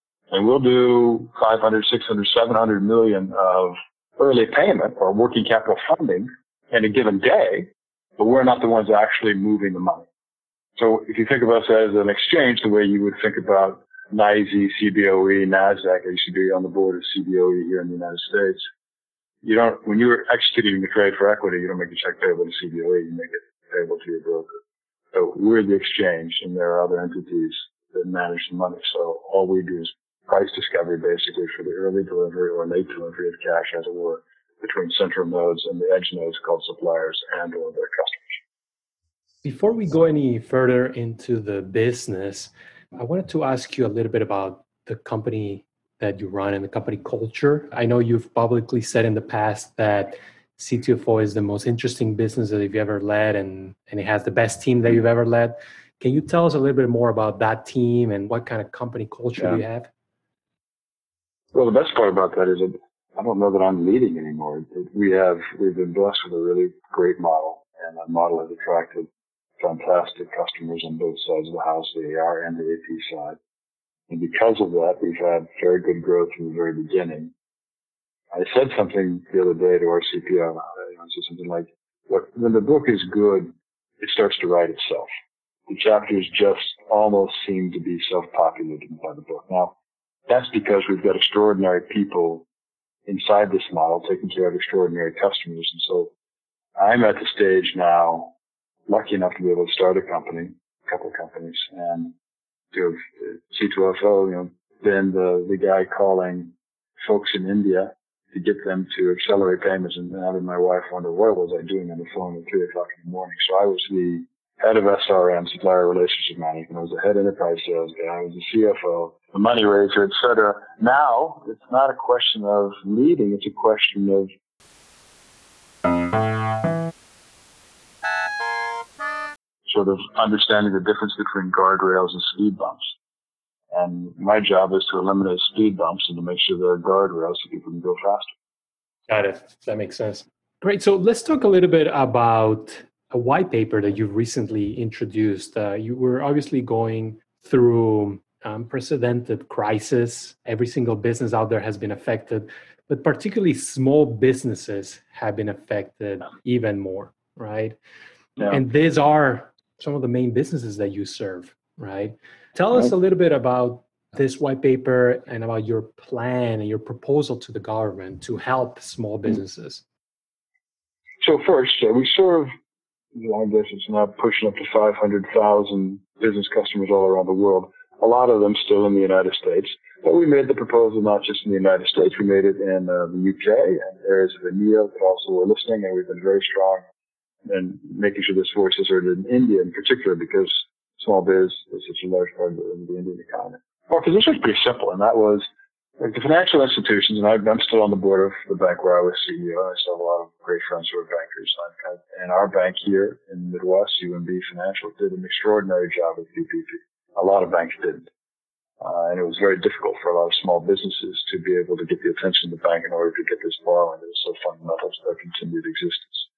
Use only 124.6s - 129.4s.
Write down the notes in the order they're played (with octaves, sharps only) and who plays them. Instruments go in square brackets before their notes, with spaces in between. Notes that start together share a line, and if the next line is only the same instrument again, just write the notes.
[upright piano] F2
A2
E3
[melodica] E5 F#5 A5 [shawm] G#5
[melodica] A#4 F5 C6
[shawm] D4 [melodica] D#5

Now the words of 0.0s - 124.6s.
And we'll do 500, 600, 700 million of early payment or working capital funding in a given day, but we're not the ones actually moving the money. So if you think of us as an exchange, the way you would think about NYSE, CBOE, NASDAQ, I used to be on the board of CBOE here in the United States you don't, when you're executing the trade for equity, you don't make a check payable to CBOE, you make it payable to your broker. So we're the exchange and there are other entities that manage the money. So all we do is price discovery basically for the early delivery or late delivery of cash, as it were, between central nodes and the edge nodes called suppliers and or their customers. Before we go any further into the business, I wanted to ask you a little bit about the company that you run and the company culture. I know you've publicly said in the past that C2FO is the most interesting business that you've ever led and, and it has the best team that you've ever led. Can you tell us a little bit more about that team and what kind of company culture yeah. you have? Well, the best part about that is that I don't know that I'm leading anymore. We have we've been blessed with a really great model, and that model has attracted fantastic customers on both sides of the house, the AR and the AP side. And because of that, we've had very good growth from the very beginning. I said something the other day to our CPO. I said something like, when the book is good, it starts to write itself. The chapters just almost seem to be self-populated by the book. Now, that's because we've got extraordinary people inside this model taking care of extraordinary customers. And so I'm at the stage now, lucky enough to be able to start a company, a couple of companies, and to have C2FO, you know, been the, the guy calling folks in India to get them to accelerate payments and having my wife wonder what was I doing on the phone at three o'clock in the morning. So I was the head of SRM, supplier relationship management. I was the head enterprise sales guy. I was the CFO, the money raiser, etc. Now it's not a question of leading; it's a question of